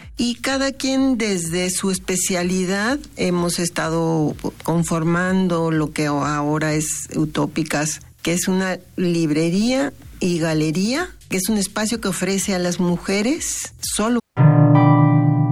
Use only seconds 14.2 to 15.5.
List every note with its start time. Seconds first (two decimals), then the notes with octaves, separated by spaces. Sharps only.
14.37 B2 D3 D#3 F3
14.75 G5 B5 D6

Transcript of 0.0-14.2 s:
Y cada quien desde su especialidad hemos estado conformando lo que ahora es utópicas que es una librería y galería que es un espacio que ofrece a las mujeres, solo